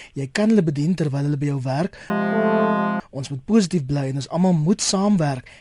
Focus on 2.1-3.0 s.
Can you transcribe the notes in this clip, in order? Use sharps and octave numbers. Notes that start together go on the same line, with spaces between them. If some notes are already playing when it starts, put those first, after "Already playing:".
Already playing: C3 F3 G#3
A3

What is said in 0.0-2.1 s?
Jy kan hulle bedien terwyl hulle by jou werk.